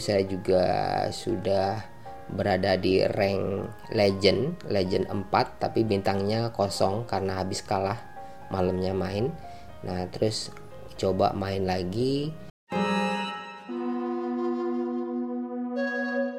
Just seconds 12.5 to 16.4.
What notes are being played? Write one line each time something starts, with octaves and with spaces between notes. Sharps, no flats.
G3 G#4 C5 G#5 A#5 E6 F#6
B3 F4
C#5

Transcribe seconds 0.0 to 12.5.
saya juga sudah berada di rank legend, legend 4 tapi bintangnya kosong karena habis kalah malamnya main. Nah, terus coba main lagi